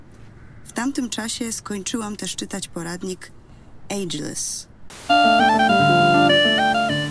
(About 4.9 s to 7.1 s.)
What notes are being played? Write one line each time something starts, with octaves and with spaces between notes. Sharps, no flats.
D4 F5
A3
A3 G5
A5
A3 G5
G3 F5
D3
F3
G3
D4
D4 D5
A3
G5
F5
D3 D5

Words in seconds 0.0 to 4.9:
W tamtym czasie skończyłam też czytać poradnik Ageless–